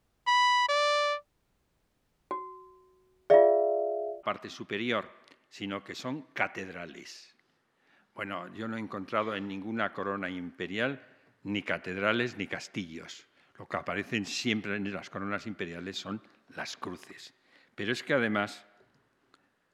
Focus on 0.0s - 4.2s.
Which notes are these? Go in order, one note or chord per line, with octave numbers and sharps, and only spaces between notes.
B5
D5
F#4
F4 G#4 D5 E5 F5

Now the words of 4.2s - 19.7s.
parte superior, sino que son catedrales. Bueno, yo no he encontrado en ninguna corona imperial ni catedrales ni castillos. Lo que aparecen siempre en las coronas imperiales son las cruces. Pero es que además,